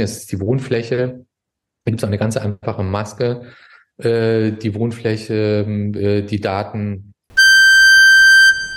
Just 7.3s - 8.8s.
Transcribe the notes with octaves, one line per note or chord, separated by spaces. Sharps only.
G6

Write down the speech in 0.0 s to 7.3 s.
Es ist die Wohnfläche. Da gibt es eine ganz einfache Maske. Äh, die Wohnfläche, äh, die Daten